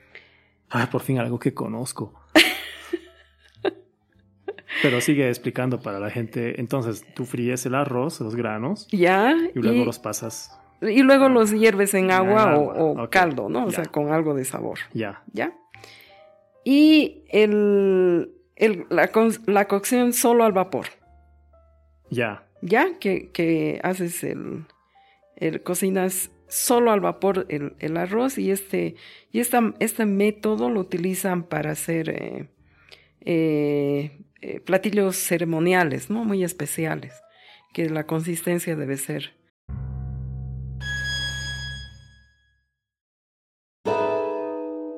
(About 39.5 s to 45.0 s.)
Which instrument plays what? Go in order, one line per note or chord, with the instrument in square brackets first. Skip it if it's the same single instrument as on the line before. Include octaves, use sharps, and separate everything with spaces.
[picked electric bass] C2 G#2
[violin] G#6
[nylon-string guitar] D#4 G#4 A4 B4 D5 E5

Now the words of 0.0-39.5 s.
Ah, por fin algo que conozco. Pero sigue explicando para la gente. Entonces, tú fríes el arroz, los granos, Ya. y luego y- los pasas. Y luego los hierves en En agua, o- caldo, ¿no? O sea, con algo de sabor, Ya. ¿ya? Y el, el- la, la cocción solo al vapor, Ya. ¿Ya? Que, que haces el, el cocinas solo al vapor el, el arroz y este, y esta, este método lo utilizan para hacer eh, eh, eh, platillos ceremoniales, ¿no? Muy especiales, que la consistencia debe ser,